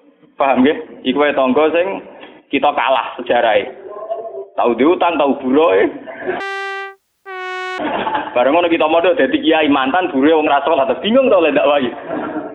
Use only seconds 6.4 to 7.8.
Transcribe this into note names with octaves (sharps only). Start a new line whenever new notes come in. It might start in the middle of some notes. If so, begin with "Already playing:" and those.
Already playing: G4
F#4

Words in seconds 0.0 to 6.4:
Paham ya? Iku ya tonggo sing kita kalah sejarah. Tahu diutang, tahu buro ya.